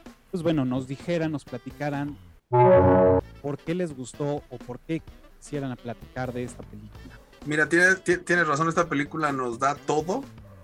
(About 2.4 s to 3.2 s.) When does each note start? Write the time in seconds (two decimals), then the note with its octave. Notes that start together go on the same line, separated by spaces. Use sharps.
2.53 B2
2.64 F#3
2.76 F#2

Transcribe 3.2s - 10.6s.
por qué les gustó o por qué quisieran platicar de esta película. Mira, tienes, tienes razón, esta película nos da todo